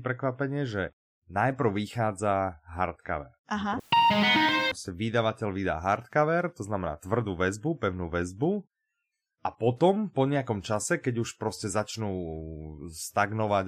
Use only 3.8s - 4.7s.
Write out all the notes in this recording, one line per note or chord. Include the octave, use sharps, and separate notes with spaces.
A#5
G#3
B3
D#4
C5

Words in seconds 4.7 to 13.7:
Proste vydavateľ vydá hardcover, to znamená tvrdú väzbu, pevnú väzbu a potom, po nejakom čase, keď už proste začnú stagnovať